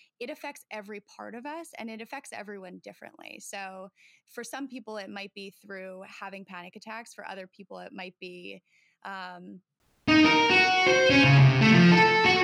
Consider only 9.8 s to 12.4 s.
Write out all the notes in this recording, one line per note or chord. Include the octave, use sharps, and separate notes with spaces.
D#4
A#4
F#4
C5
C#4
C#3
C3
A3
F3
A4
F#4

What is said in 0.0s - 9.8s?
it affects every part of us and it affects everyone differently. So for some people, it might be through having panic attacks. For other people, it might be, um,